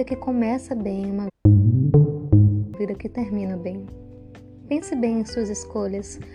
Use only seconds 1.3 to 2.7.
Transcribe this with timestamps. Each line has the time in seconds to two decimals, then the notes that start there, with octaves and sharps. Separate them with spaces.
1.45 G#2
1.56 G2
1.65 A#2
1.74 C3
1.84 D3
1.94 D3
2.33 G#2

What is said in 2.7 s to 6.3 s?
vida que termina bem. Pense bem em suas escolhas.